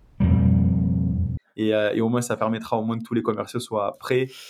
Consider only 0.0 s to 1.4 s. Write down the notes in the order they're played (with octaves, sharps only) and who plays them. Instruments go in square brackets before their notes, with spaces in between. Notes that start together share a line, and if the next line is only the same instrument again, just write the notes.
[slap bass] F2 B2 G3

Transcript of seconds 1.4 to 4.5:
Et, et, au moins, ça permettra au moins que tous les commerciaux soient prêts.